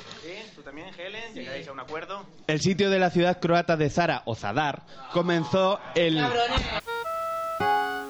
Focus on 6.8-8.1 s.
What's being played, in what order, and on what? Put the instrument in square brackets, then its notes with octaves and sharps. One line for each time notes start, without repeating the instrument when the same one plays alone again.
[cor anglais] A#4
E5
[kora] C#4 G#4 [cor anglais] F#5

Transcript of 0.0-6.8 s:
¿Sí? ¿Tú también, Helen? ¿Llegáis a un acuerdo? El sitio de la ciudad croata de Zara o Zadar comenzó el Cabrones.